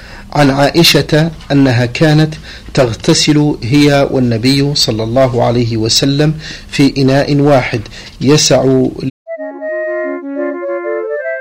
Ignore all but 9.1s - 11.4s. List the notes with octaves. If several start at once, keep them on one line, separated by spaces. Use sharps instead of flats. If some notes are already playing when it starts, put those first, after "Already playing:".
E5
C#4 D#5
F4
D#5
F4
F4
C#4
C#4
F4 D5
F4
C#5
F4
A4 D5
C5
D5
C5
E5